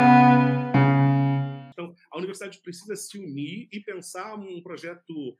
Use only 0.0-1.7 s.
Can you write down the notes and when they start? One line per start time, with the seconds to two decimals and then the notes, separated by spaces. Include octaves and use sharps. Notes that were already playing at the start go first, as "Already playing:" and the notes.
Already playing: C#3 B3
0.74 C#3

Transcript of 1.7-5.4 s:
Então, a universidade precisa se unir e pensar um projeto